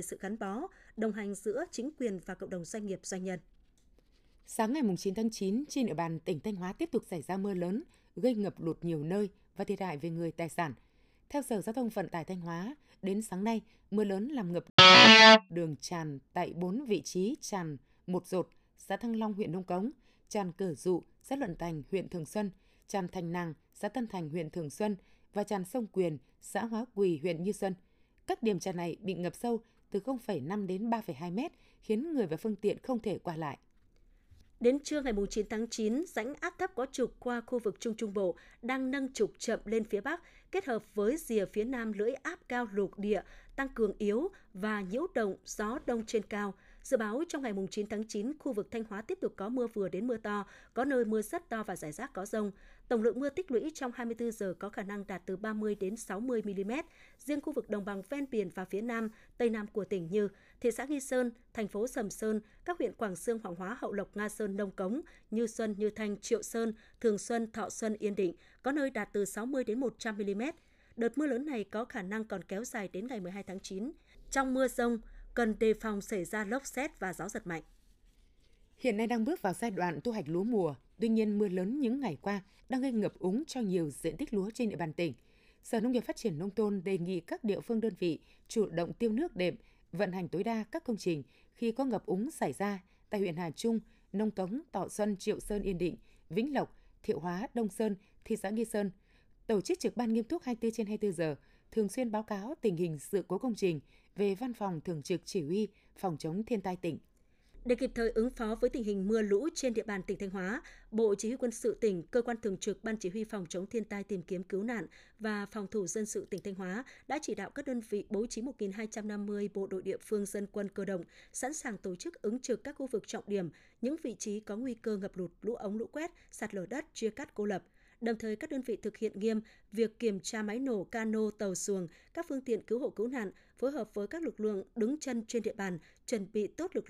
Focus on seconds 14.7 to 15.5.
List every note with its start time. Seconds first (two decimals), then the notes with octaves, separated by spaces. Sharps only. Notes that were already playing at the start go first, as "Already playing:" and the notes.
14.79 F#3
14.94 B3
15.04 A3